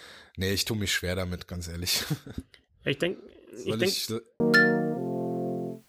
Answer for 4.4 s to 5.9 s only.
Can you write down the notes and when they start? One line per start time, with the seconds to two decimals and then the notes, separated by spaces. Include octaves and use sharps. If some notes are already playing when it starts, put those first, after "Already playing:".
Already playing: D#3 F#3 A#3
4.54 F6 A6
4.94 C3 F3 A3